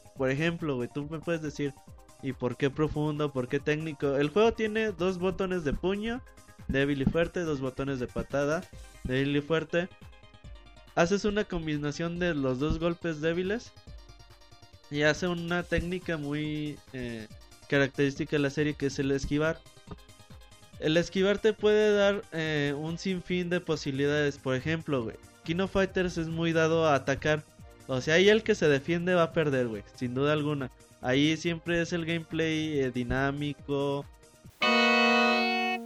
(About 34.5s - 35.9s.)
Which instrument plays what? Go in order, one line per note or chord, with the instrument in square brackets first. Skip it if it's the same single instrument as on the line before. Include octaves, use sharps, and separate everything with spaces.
[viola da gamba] A#3 [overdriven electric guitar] F#4 [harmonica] B4 D#5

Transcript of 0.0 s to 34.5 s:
Por ejemplo, güey, tú me puedes decir, ¿y por qué profundo? ¿Por qué técnico? El juego tiene dos botones de puño, débil y fuerte, dos botones de patada, débil y fuerte. Haces una combinación de los dos golpes débiles y hace una técnica muy eh, característica de la serie que es el esquivar. El esquivar te puede dar eh, un sinfín de posibilidades. Por ejemplo, güey, King of Fighters es muy dado a atacar. O sea, ahí el que se defiende va a perder, güey, sin duda alguna. Ahí siempre es el gameplay eh, dinámico,